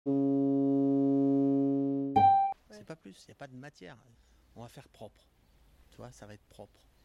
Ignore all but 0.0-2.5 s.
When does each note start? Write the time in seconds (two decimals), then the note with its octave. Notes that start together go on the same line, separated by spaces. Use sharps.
0.06 C#3
2.16 G5